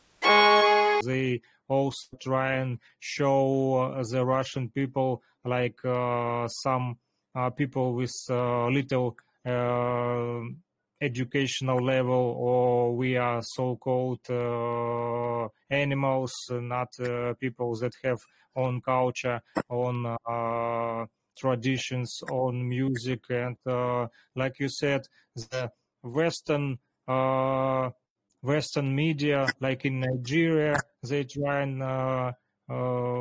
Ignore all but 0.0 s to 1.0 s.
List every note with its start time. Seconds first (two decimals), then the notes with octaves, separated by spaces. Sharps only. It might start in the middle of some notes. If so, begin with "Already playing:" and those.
0.22 G#3 C#6
0.63 G#4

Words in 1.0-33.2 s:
they also try and show the Russian people like some people with little educational level or we are so-called uh, animals not uh, people that have own culture own uh, traditions own music. And uh, like you said the western uh, western media like in nigeria they try and uh,